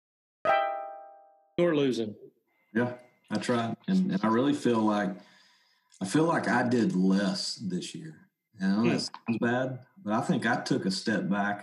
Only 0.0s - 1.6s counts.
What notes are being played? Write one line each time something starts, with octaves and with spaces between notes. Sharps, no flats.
D#5 E5 G5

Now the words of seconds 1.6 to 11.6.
or losing. Yeah that's right. And, and i really feel like i feel like i did less this year. And I know that sounds bad, but I think I took a step back